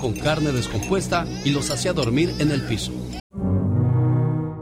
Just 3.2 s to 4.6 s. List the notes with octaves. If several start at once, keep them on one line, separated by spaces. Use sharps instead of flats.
G1 F#2 G3
B2 D#3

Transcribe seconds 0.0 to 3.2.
con carne descompuesta y los hacía dormir en el piso.